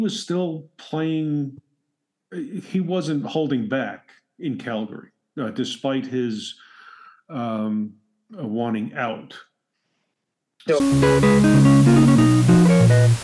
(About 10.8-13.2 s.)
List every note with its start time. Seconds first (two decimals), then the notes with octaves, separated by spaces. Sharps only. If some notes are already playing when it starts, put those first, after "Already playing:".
Already playing: C#4
10.92 C#2
11.02 G#4 B4
11.23 G#3 G#4 B4
11.44 D#4
11.54 C#3
11.65 C#4
11.86 A#3 F4
11.96 D#4
12.08 C#4
12.17 B1 D#4
12.48 F3 D#4 F#4
12.65 B4
12.69 A#4 C#5
12.80 A#2
12.90 B4 D#5